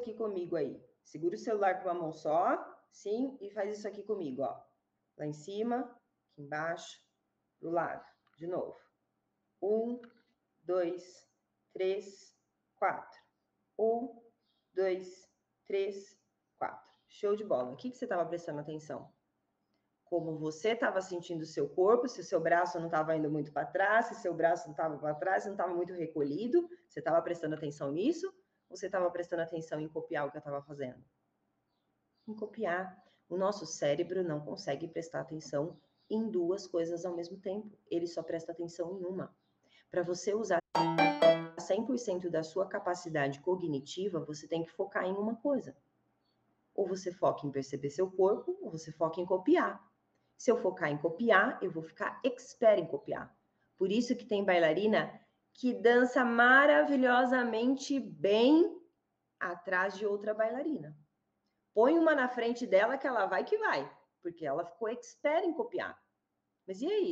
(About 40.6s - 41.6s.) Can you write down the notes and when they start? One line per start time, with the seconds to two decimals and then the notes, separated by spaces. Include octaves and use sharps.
40.75 E3 A#5
40.98 D4 G5
41.22 E3 E5